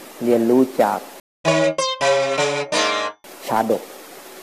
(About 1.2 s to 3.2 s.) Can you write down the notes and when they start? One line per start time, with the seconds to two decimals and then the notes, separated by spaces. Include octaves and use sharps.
1.45 D#3 C#5
1.78 C5
2.01 C3
2.38 C#3
2.72 G#2 A#3 D4